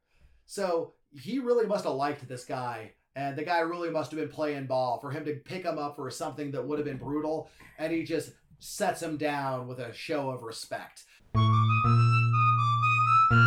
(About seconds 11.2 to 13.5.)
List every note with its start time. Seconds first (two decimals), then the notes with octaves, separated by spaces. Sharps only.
11.35 A2 C#6
11.52 D6
11.68 D#6
11.84 A#2 E6
12.33 D#6
12.57 D6
12.81 D#6
13.06 E6
13.30 A#2 F6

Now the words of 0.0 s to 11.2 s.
So he really must have liked this guy, and the guy really must have been playing ball for him to pick him up for something that would have been brutal, and he just sets him down with a show of respect.